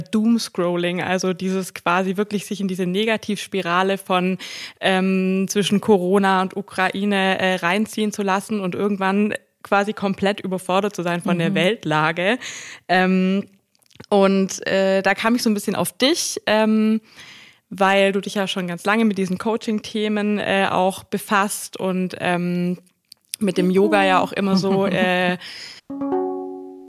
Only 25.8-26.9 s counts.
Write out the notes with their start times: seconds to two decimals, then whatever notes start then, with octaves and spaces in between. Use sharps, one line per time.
25.90 C#4
26.01 C#4
26.12 F#4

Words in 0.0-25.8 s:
Doomscrolling, also dieses quasi wirklich sich in diese Negativspirale von ähm, zwischen Corona und Ukraine äh, reinziehen zu lassen und irgendwann quasi komplett überfordert zu sein von mhm. der Weltlage. Ähm, und äh, da kam ich so ein bisschen auf dich, ähm, weil du dich ja schon ganz lange mit diesen Coaching-Themen äh, auch befasst und ähm, mit dem Yoga ja auch immer so. Äh,